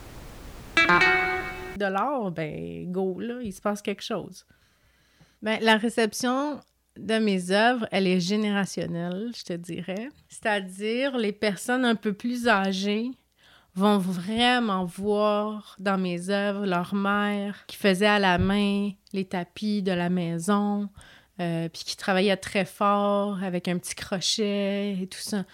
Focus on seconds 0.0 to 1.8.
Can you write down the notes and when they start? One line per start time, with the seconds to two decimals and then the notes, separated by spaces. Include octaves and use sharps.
0.77 E4
0.89 F3
1.01 F#4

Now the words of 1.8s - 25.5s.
de l'art, ben go, là, il se passe quelque chose. Ben, la réception de mes œuvres, elle est générationnelle, je te dirais. C'est-à-dire, les personnes un peu plus âgées vont vraiment voir dans mes œuvres leur mère qui faisait à la main les tapis de la maison, euh, puis qui travaillait très fort avec un petit crochet et tout ça.